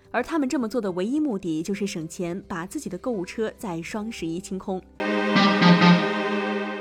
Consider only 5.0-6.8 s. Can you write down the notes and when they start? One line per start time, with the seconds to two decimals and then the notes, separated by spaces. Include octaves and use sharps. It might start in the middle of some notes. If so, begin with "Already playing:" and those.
Already playing: G#3 D#4 G4 C5
5.36 G3
5.62 F3
5.82 F3